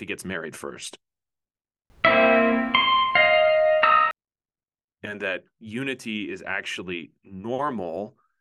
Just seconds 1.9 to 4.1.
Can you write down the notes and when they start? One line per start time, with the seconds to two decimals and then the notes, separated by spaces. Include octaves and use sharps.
2.05 A#3 C4 E4 E5
2.75 C6
3.15 D#5 F5
3.83 A#5 D#6 E6